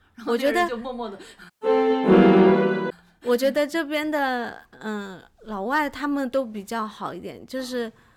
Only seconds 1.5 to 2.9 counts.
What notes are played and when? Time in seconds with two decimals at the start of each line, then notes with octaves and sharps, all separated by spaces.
1.64 C4 A4
2.05 E3 F#3 G3 A#3 B3
2.48 B4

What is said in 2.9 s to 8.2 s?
我觉得这边的嗯老外他们都比较好一点，就是